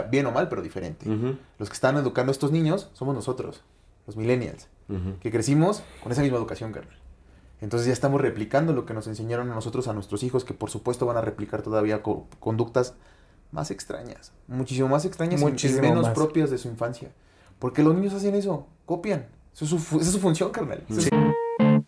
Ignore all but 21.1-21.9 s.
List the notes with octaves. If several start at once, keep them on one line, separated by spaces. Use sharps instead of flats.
D#2 D3 A3 A#4
D3 A3 C5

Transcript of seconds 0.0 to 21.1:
bien o mal, pero diferente. Los que están educando a estos niños somos nosotros, los millennials, que crecimos con esa misma educación, carnal. Entonces ya estamos replicando lo que nos enseñaron a nosotros, a nuestros hijos, que por supuesto van a replicar todavía co- conductas más extrañas, muchísimo más extrañas y- Muchísimo y menos más. propias de su infancia. Porque los niños hacen eso, copian. Eso es su, esa es su función, carnal. Esa Sí.